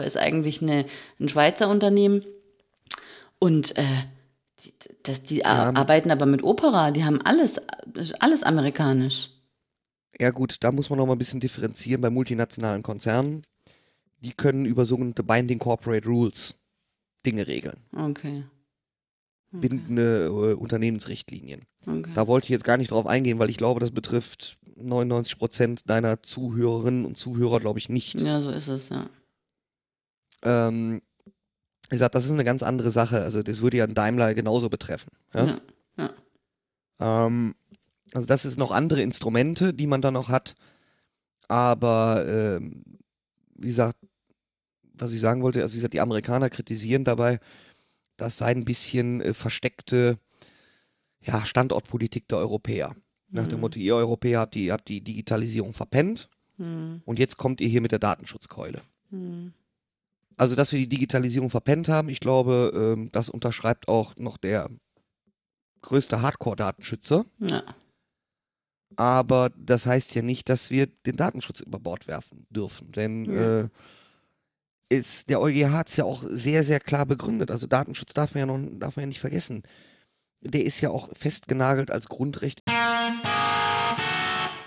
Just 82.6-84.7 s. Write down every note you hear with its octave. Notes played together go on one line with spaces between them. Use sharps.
A#3
A#3 G#4
F#4 A4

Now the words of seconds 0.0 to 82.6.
ist eigentlich eine, ein Schweizer Unternehmen. Und äh, die, das, die Ja. arbeiten aber mit Opera, die haben alles, alles amerikanisch. Ja gut, da muss man noch mal ein bisschen differenzieren bei multinationalen Konzernen. Die können über sogenannte Binding Corporate Rules Dinge regeln. Okay. Okay. Bindende äh, Unternehmensrichtlinien. okay. Da wollte ich jetzt gar nicht drauf eingehen, weil ich glaube, das betrifft 99 Prozent deiner Zuhörerinnen und Zuhörer, glaube ich, nicht. Ja, so ist es, ja. Ähm, wie gesagt, das ist eine ganz andere Sache. Also das würde ja einen Daimler genauso betreffen. Ja? Ja. ja. Ähm, also das ist noch andere Instrumente, die man da noch hat. Aber ähm, wie gesagt, was ich sagen wollte, also wie gesagt, die Amerikaner kritisieren dabei, das sei ein bisschen äh, versteckte ja, Standortpolitik der Europäer. Nach dem Mhm. Motto, ihr Europäer habt die, habt die Digitalisierung verpennt Hm, und jetzt kommt ihr hier mit der Datenschutzkeule. hm. Also, dass wir die Digitalisierung verpennt haben, ich glaube, ähm, das unterschreibt auch noch der größte Hardcore-Datenschützer. Ja. Aber das heißt ja nicht, dass wir den Datenschutz über Bord werfen dürfen. Denn Ja. äh, ist, der EuGH hat es ja auch sehr, sehr klar begründet. Also Datenschutz darf man ja noch darf man ja nicht vergessen. Der ist ja auch festgenagelt als Grundrecht